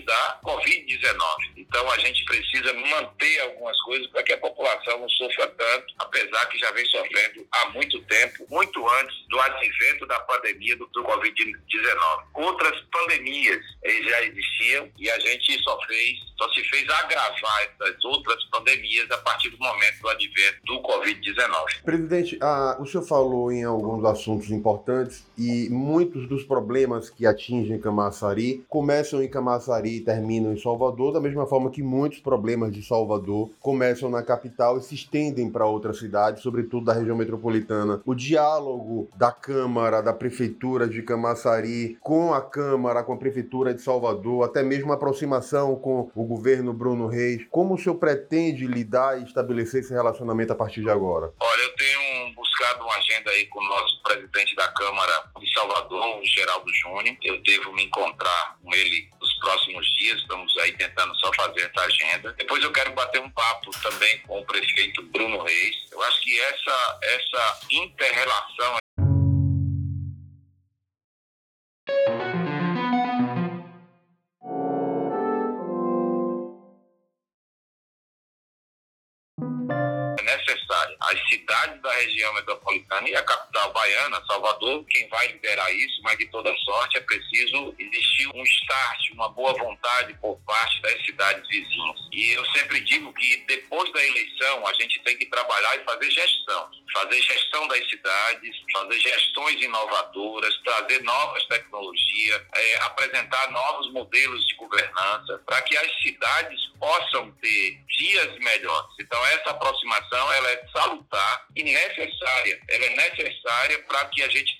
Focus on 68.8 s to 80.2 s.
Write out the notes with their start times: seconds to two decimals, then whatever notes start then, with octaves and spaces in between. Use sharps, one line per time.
68.98 F#2 A2 C#3
71.89 C#5
72.07 A#2
72.20 F#4
72.34 F3
72.46 D3
72.59 F3
72.75 B3
72.93 F#5
73.05 B3
73.19 B2
73.36 F3
74.44 C2 C#3 F3 A3 A#3 F#5
75.09 G#3 B3 D4 G4 A4
75.59 F3 G3 B3 C5
79.38 D#3 B3
79.69 C3 D4 C5 D5 F5 A6